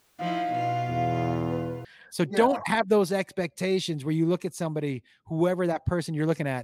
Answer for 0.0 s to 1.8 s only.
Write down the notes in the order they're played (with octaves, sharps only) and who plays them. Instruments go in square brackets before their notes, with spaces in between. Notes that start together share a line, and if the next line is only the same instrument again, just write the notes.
[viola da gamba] F3 D#4 E4 [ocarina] F5
[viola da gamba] B2 F4
[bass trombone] E2
[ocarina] B4